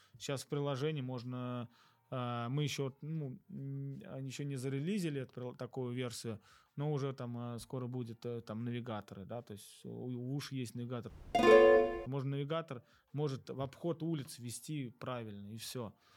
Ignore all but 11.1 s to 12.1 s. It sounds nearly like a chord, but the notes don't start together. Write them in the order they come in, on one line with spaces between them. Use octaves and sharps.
F5 B3 F4 A4 C#5